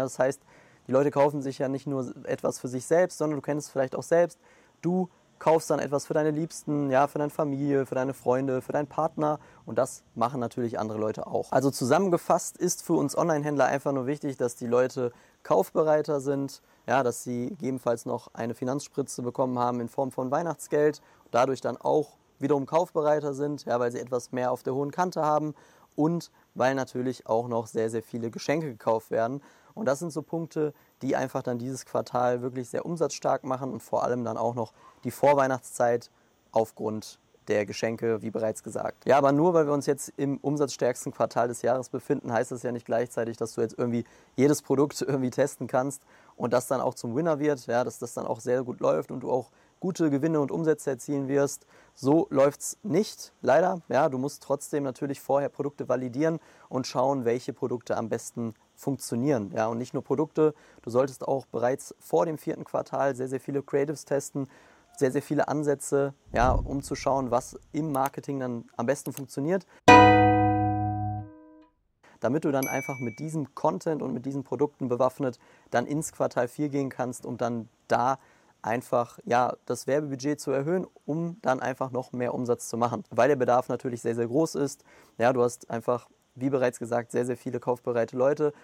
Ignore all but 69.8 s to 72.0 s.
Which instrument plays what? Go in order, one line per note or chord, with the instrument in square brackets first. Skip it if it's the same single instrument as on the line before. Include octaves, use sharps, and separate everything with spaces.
[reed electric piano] C2 G#2 F#5 [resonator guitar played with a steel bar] D#4 B4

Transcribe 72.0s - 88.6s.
damit du dann einfach mit diesem Content und mit diesen Produkten bewaffnet dann ins Quartal 4 gehen kannst, um dann da einfach ja, das Werbebudget zu erhöhen, um dann einfach noch mehr Umsatz zu machen. Weil der Bedarf natürlich sehr, sehr groß ist. Ja, du hast einfach wie bereits gesagt, sehr, sehr viele kaufbereite Leute.